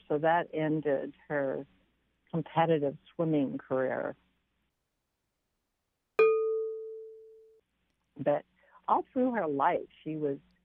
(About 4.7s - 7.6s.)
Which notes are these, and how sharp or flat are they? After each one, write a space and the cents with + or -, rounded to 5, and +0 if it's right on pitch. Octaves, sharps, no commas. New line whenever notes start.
A4 +10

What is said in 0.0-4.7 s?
So that ended her competitive swimming career.